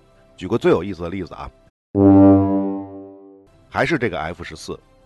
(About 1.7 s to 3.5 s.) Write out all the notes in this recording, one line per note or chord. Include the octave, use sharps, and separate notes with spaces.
G2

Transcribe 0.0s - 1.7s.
举个最有意思的例子啊，